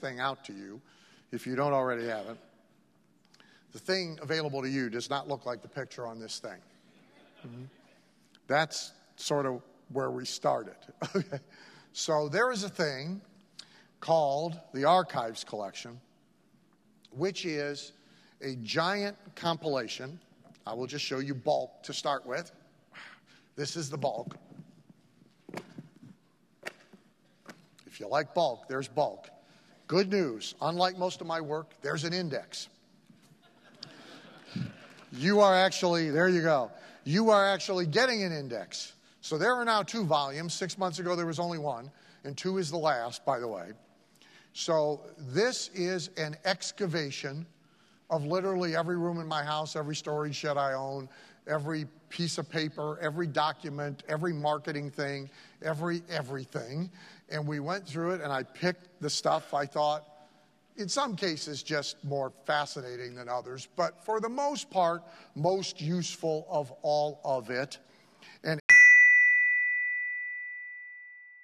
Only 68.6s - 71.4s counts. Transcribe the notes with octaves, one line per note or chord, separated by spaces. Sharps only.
B6 D#7